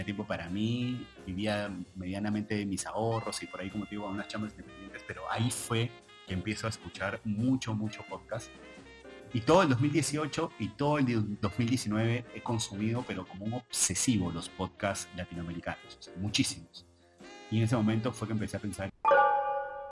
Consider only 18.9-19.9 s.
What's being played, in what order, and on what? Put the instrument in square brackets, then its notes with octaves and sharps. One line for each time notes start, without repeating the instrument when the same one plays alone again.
[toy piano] A5
D6
C#5
C5
G#5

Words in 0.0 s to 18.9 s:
tiempo para mí, vivía medianamente mis ahorros y por ahí, como te digo, unas chambas independientes, pero ahí fue que empiezo a escuchar mucho, mucho podcast. Y todo el 2018 y todo el 2019 he consumido, pero como un obsesivo, los podcasts latinoamericanos, muchísimos. Y en ese momento fue que empecé a pensar